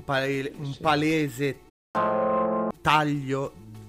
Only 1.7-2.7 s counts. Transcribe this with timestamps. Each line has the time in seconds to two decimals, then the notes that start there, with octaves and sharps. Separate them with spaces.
1.95 A2 F3 G#3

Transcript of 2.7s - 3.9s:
taglio